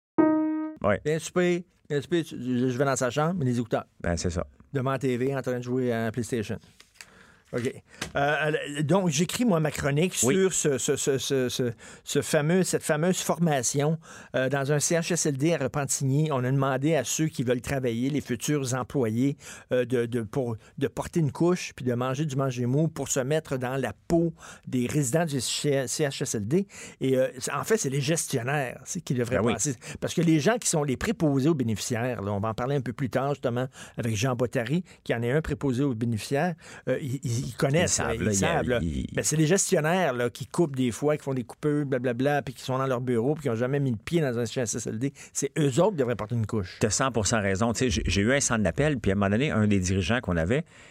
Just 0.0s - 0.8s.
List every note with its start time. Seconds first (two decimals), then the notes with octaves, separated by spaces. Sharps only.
0.18 D#4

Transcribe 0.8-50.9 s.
Ouais. Viens souper. Viens souper. Je vais dans sa chambre, mais les écouteurs. Ben, c'est ça. Devant la TV, en train de jouer à PlayStation. OK. Euh, donc, j'écris, moi, ma chronique Oui. sur ce, ce, ce, ce, fameux, cette fameuse formation euh, dans un CHSLD à Repentigny. On a demandé à ceux qui veulent travailler, les futurs employés, euh, de, de, pour, de porter une couche puis de manger du manger mou pour se mettre dans la peau des résidents du CHSLD. Et en fait, c'est les gestionnaires qui devraient Ben oui. Parce que les gens qui sont les préposés aux bénéficiaires, là, on va en parler un peu plus tard justement avec Jean Bottary, qui en est un préposé aux bénéficiaires, ils, ils- connaissent, Ils savent, Ben, c'est les gestionnaires là, qui coupent des fois, qui font des coupeurs, blablabla, puis qui sont dans leur bureau, puis qui n'ont jamais mis le pied dans un CHSLD. C'est eux autres qui devraient porter une couche. Tu as 100% raison. J'ai- eu un centre d'appel, puis à un moment donné, un des dirigeants qu'on avait,